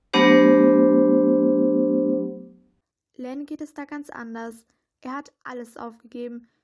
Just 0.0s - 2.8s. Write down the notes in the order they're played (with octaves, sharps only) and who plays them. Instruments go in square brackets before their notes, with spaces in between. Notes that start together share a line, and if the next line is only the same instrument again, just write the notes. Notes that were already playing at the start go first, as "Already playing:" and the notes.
[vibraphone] F#3 A3 B3 D4 G4 C5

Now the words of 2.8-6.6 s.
Len geht es da ganz anders. Er hat alles aufgegeben.